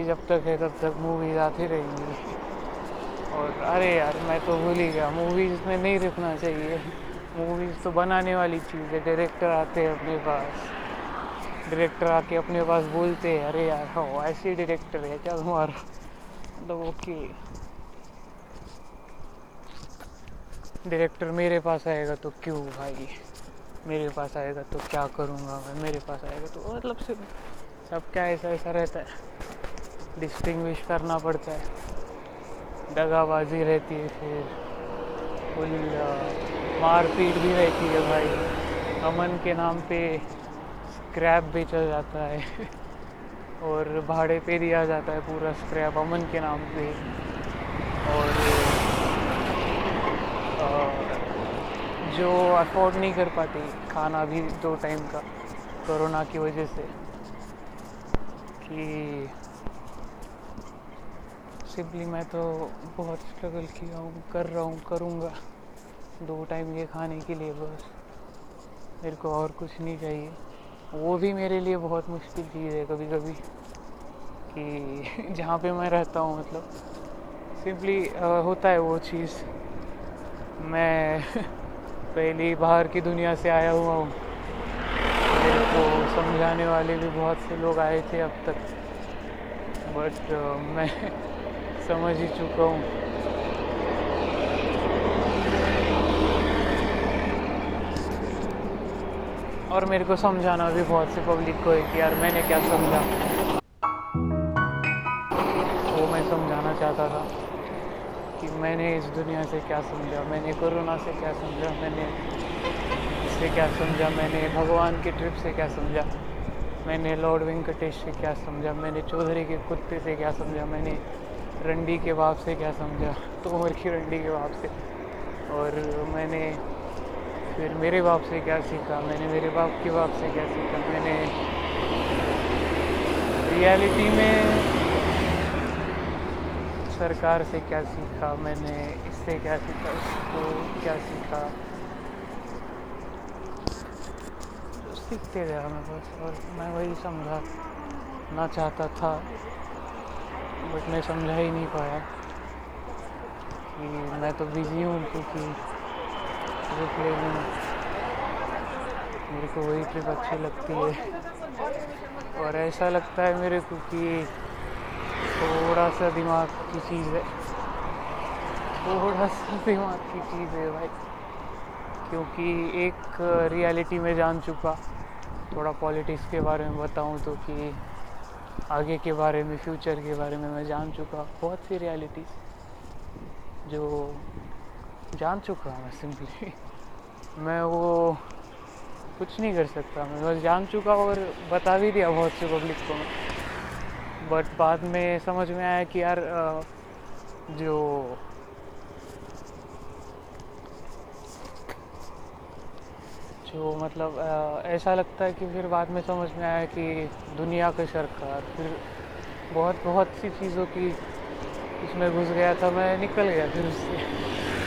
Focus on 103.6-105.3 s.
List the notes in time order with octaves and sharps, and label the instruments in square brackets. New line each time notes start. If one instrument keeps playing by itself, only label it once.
[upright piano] C#6 E6
[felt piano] E2
[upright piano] D#4
[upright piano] C#2 [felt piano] C#6 F#6
[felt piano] C#7 D#7
[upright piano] B5 D#6